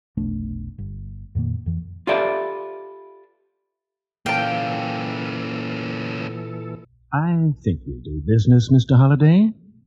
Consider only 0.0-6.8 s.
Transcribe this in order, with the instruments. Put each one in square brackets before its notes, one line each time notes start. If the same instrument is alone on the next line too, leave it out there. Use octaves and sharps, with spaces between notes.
[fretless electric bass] F1 B1 A3 D4
G1
F2 A#2 D#3 A#3
F2 E3
[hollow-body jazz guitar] F4 G4 A4 B4 D5 E5
[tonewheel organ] A#2 E3 A4 [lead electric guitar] A#3 C#4 [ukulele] F5 A5 [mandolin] G5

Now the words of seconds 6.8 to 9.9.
I think we'll do business, Mr. Holliday.